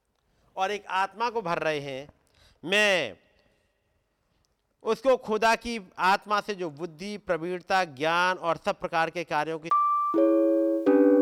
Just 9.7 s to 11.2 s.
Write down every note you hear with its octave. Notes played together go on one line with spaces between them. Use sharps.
D6
E4 G#4 C#5
C#4 D4 G4 B4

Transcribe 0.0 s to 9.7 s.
और एक आत्मा को भर रहे हैं। मैं उसको खुदा की आत्मा से जो बुद्धि, प्रवीणता, ज्ञान और सब प्रकार के कार्यों की